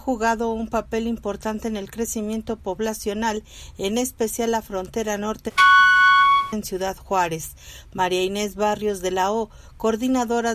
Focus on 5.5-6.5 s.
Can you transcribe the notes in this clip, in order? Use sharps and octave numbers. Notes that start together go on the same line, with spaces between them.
C#6 F#6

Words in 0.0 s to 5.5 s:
jugado un papel importante en el crecimiento poblacional, en especial la frontera norte